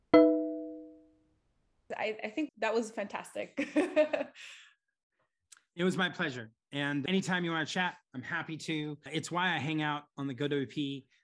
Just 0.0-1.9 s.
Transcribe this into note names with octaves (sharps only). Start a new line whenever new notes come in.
D#4 B4 E5